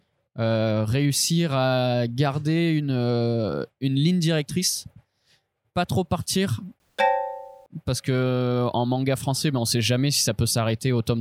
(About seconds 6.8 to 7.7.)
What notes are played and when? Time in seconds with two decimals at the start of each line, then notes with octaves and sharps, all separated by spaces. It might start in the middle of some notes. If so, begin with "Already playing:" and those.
6.99 C5 C#5 G5 A5 A#6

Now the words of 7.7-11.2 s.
parce que en manga français, ben on sait jamais si ça peut s'arrêter au tome